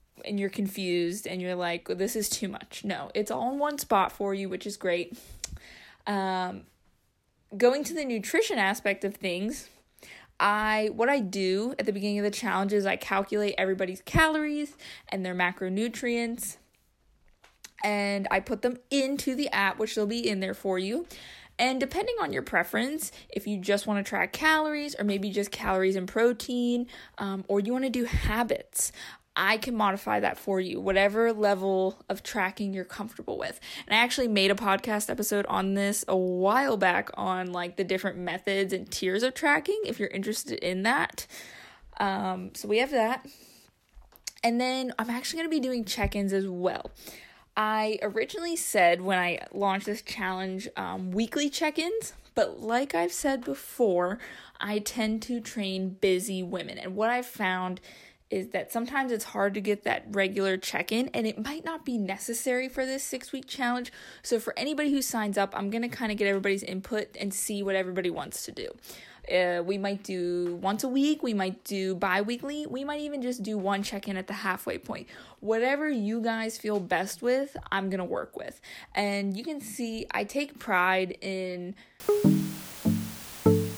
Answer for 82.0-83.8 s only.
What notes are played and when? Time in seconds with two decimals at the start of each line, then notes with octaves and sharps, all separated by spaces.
82.09 G#4
82.24 D#3 G3 C4 D#4
82.85 G#2 F3 A3 D4
83.46 G#2 F3 A3 D4 A4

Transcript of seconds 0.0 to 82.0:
and you're confused and you're like, this is too much. No, it's all in one spot for you, which is great. Um, going to the nutrition aspect of things, I what I do at the beginning of the challenge is I calculate everybody's calories and their macronutrients and I put them into the app which will be in there for you. And depending on your preference, if you just want to track calories or maybe just calories and protein, um, or you want to do habits, I can modify that for you, whatever level of tracking you're comfortable with. And I actually made a podcast episode on this a while back on like the different methods and tiers of tracking if you're interested in that. Um, so we have that. And then I'm actually going to be doing check ins as well. I originally said when I launched this challenge um, weekly check ins, but like I've said before, I tend to train busy women. And what I've found is that sometimes it's hard to get that regular check in, and it might not be necessary for this six week challenge. So, for anybody who signs up, I'm going to kind of get everybody's input and see what everybody wants to do. Uh, we might do once a week, we might do bi weekly, we might even just do one check in at the halfway point. Whatever you guys feel best with, I'm going to work with. And you can see I take pride in